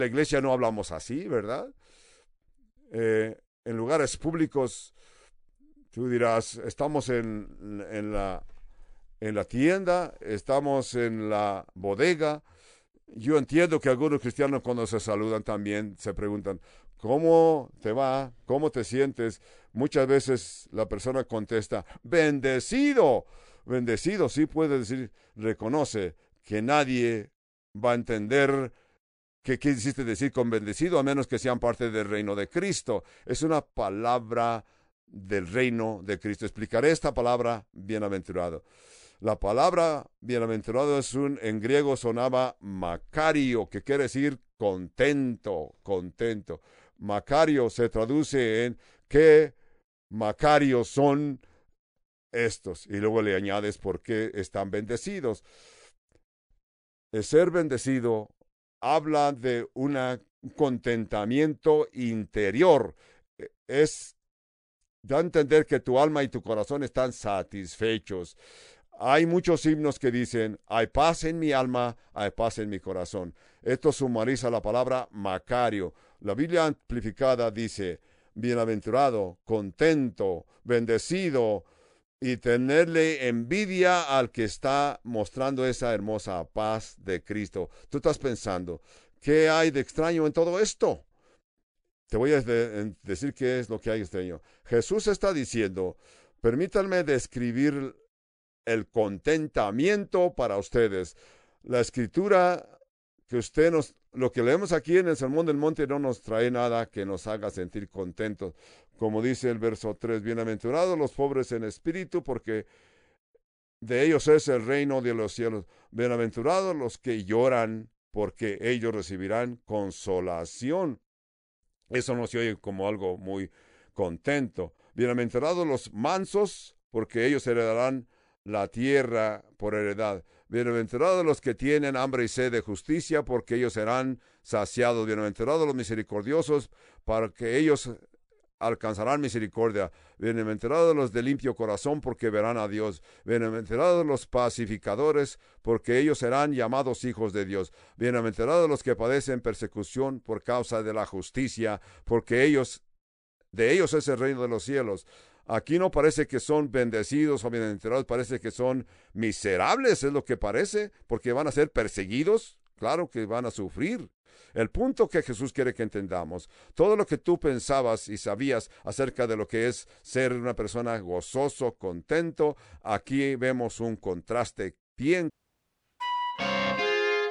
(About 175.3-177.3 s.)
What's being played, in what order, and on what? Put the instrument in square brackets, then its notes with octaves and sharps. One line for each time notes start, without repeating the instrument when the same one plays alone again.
[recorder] B5
[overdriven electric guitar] C2 C#5 [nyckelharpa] C5 [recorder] F5
[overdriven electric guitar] F4 [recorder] G#4